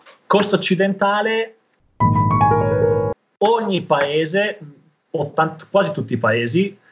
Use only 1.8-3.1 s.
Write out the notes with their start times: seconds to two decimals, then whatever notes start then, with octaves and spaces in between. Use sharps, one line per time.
2.00 A#1 G#2 D#3 B5
2.15 B5
2.31 C#6
2.41 G#5
2.51 A#4
2.61 C#5
2.71 B4
2.82 A#4
2.91 B4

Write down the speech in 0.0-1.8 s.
Costo occidentale,